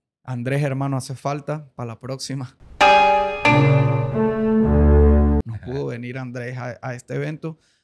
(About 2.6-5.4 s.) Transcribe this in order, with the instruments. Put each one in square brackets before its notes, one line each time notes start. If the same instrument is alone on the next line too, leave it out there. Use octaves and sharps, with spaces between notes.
[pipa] G3 G#4
[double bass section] A#2 C#3 [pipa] D4
[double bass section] A3
D2 D3